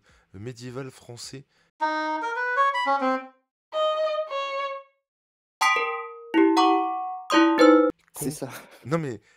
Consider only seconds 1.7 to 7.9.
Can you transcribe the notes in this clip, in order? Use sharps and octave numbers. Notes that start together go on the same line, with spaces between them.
D#4
A#4
B4
C#5
B5
C#4
C4
D#5
C#5
G5 A5 C6 D#6 B6 D7
A#4
E4 G4
F#5 A#5 C#6 D6
E4 F4 D5 C6 D#6
D#4 B4 C5 E6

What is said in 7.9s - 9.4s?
C'est ça. Non mais